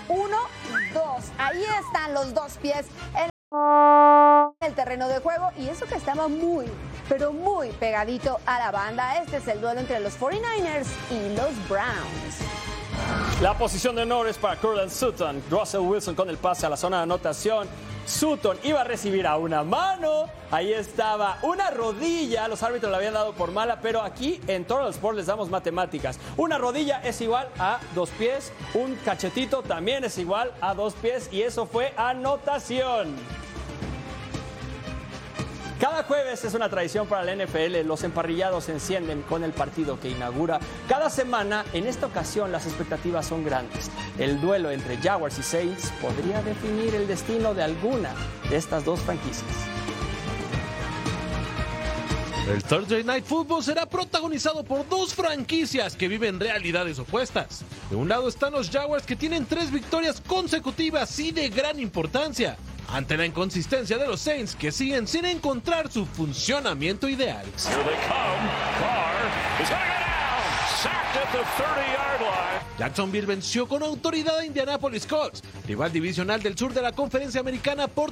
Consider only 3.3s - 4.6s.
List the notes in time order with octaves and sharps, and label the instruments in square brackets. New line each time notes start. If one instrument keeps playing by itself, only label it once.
[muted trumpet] D4